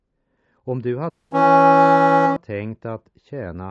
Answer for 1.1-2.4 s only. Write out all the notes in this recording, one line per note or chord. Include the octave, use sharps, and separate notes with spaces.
E3 C#4